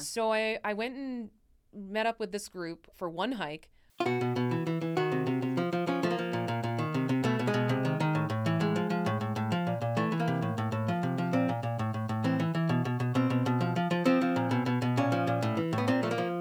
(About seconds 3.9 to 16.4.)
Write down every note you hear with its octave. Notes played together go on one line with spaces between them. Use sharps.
F4
B2 F#4
B2
B2
E3
E3
E3
D#3 F#4
C3
C3
C3
F3
F3
F3 C#4
F3 A3
A#3
F3
A#2
A#2
A#2
D#3
C3
C3
B2 A3
B2
G#3
B2
C3
D#3
D#3
A2
A2
E3
A2 G#3
F3
F3
A2
A2
A2
F3
A#2
A#2
E3 A3
E3
A#3
C3
A2
A2
A2
F3
C3
F3
A#2 C4
A#2
A#2
A2
A2
A2
E3 C4
E3
E3
B2
B2
B2
B2 C4
B2
B2
F3
F3
F3
F3 C4
F3
A#2
B2
B2
B2
A#2 C#4
F3
A#2
A2
E3
A2
B3
A#2 C4
F3 A3
A#3
F3